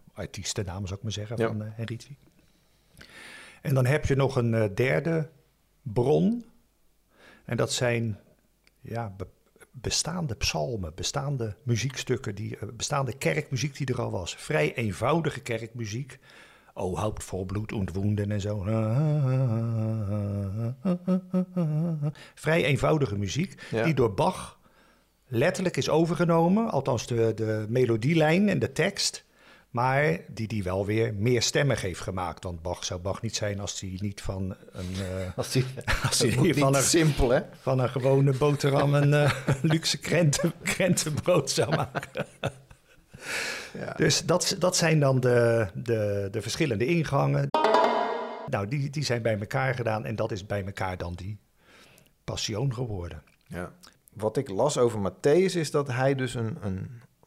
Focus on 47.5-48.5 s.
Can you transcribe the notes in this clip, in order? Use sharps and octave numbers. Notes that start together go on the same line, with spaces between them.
D#4
A3
E4
A#3